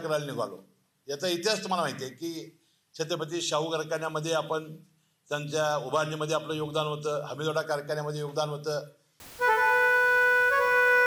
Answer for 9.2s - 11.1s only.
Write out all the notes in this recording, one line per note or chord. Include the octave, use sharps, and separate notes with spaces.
B4
A4
B4
C#5
B4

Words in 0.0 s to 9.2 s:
करायला निघालो. याचा इतिहास तुम्हाला माहिती आहे की छत्रपती शाहू कारखान्यामध्ये आपण त्यांच्या उभारणीमध्ये आपलं योगदान होतं हमीदोडा कारखान्यामध्ये योगदान होतं.